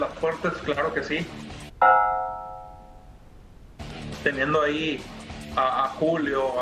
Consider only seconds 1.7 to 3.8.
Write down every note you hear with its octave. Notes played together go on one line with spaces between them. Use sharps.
C5 E5 F#5 G#5 A#5 E6